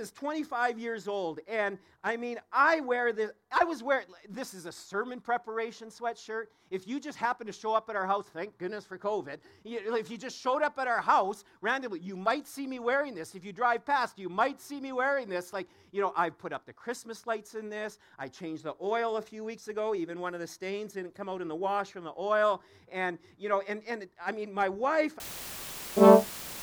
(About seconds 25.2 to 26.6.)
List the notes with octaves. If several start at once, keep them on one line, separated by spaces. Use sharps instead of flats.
G3 A3